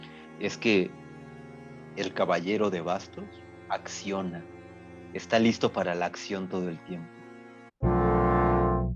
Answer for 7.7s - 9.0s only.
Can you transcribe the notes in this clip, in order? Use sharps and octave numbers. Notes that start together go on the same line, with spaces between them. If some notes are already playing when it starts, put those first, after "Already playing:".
B1 A#2 D3 F3 F#3 A3 C4 F4